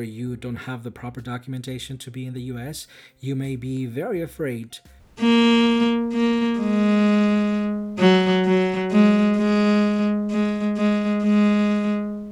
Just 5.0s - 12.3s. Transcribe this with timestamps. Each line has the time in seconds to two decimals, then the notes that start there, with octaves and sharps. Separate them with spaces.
5.20 A#3
6.13 A#3
6.59 G#3
7.99 F#3
8.45 F#3
8.91 G#3
9.38 G#3
10.31 G#3
10.77 G#3
11.24 G#3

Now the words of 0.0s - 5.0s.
you don't have the proper documentation to be in the US, you may be very afraid